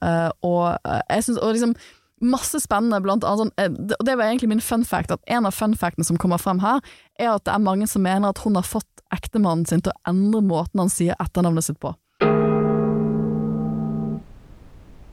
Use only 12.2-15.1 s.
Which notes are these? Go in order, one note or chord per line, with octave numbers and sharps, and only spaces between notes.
G2 D#3 A3 G#4 A#4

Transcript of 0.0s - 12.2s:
Eh, og eh, jeg synes, og liksom masse spennende, blant annet sånn, eh, det var egentlig min fun fact, at en av fun factene som kommer frem her, er at det er mange som mener at hun har fått ektemannen sin til å endre måten han sier etternavnet sitt på